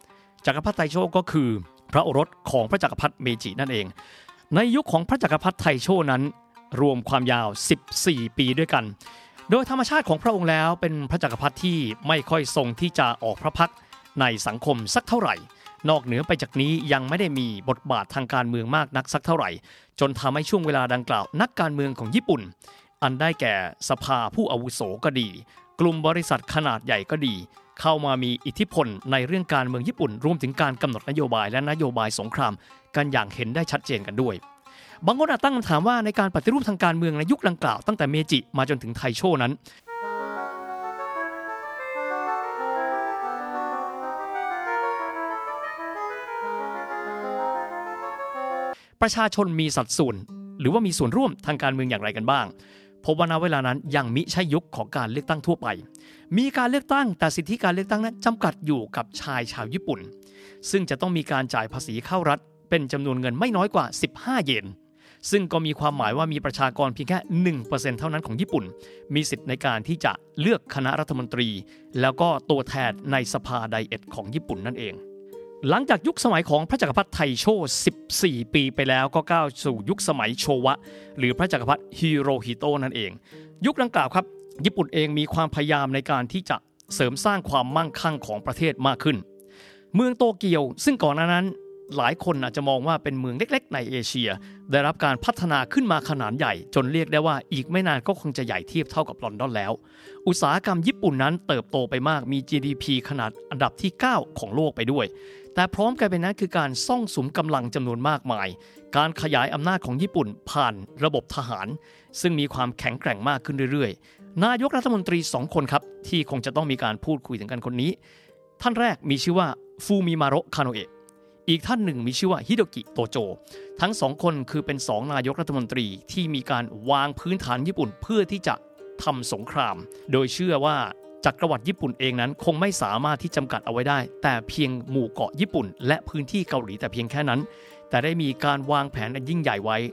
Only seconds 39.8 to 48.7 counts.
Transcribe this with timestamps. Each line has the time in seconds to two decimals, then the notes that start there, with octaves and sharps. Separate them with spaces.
39.87 A#4
40.02 G#3
40.19 C#4
40.35 F#4
40.50 F#4
40.67 F#4
40.82 A4
40.99 C#5
41.15 E4
41.31 E4
41.47 A4
41.62 D5
41.79 C5
41.95 D4
42.10 F#4
42.26 A4
42.42 A#4
42.58 C4
42.75 E4
42.91 G4
43.06 A4
43.23 B3
43.39 D4
43.54 F#4
43.71 C4
43.86 C4
44.02 D#4
44.19 G4
44.34 F#5
44.50 F4
44.66 A#4
44.82 C#5
44.99 E4
45.14 E4
45.30 A4
45.47 D5
45.63 D#5
45.78 E4
45.95 G#4
46.10 B4
46.27 A#4
46.42 G#3
46.58 C#4
46.74 F4
46.90 G#4
47.06 G#3
47.23 C4
47.38 D#4
47.54 F4
47.70 F4
47.85 A4
48.02 C#5
48.19 C#5
48.34 C4
48.50 F4